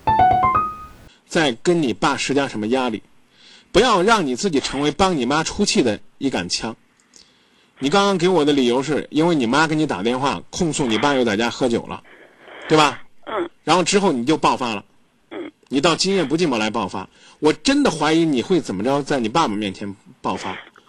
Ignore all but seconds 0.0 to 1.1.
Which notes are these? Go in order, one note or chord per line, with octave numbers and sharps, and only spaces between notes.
A5
F#5
F#5
C6
D#6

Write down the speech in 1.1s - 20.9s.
再跟你爸施加什么压力，不要让你自己成为帮你妈出气的一杆枪。你刚刚给我的理由是因为你妈给你打电话控诉你爸又在家喝酒了，对吧？嗯。然后之后你就爆发了。嗯。你到今夜不寂寞来爆发，我真的怀疑你会怎么着在你爸爸面前爆发。